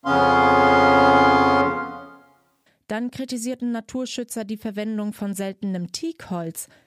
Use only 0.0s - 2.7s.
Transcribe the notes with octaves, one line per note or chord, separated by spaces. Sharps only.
F2 C#3 B3 C#4 F5 C6